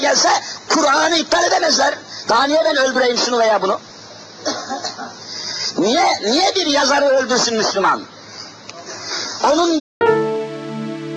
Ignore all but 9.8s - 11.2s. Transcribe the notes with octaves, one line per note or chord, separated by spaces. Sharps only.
A#4
D3 A3 E4 A4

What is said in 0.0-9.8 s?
gelse Kur'an'ı iptal edemezler. Daha niye ben öldüreyim şunu veya bunu? Niye, niye bir yazarı öldürsün Müslüman? Onun